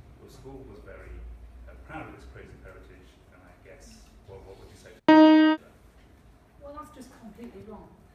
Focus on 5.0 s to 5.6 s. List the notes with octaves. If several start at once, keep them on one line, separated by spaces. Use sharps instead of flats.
D#4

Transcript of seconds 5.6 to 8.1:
that? Well, that's just completely wrong.